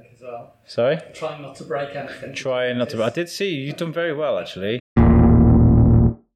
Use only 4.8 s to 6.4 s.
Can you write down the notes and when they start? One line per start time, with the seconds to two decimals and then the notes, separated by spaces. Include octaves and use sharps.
4.97 D#1 A1 A#2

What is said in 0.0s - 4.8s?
Well. Sorry? Trying not to break anything. Trying not to. I did see you. You've done very well actually.